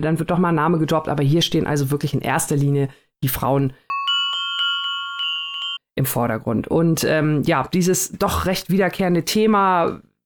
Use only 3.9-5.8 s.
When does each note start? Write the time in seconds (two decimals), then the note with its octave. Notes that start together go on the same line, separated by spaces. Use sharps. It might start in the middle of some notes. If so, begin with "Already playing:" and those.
Already playing: C#6
4.07 F6 F#7
4.33 C#6 G7
4.59 F6 F#7
4.84 F6 F#7
5.10 F6
5.19 F#7
5.23 F7
5.36 F6
5.54 F#7
5.62 C#6 G7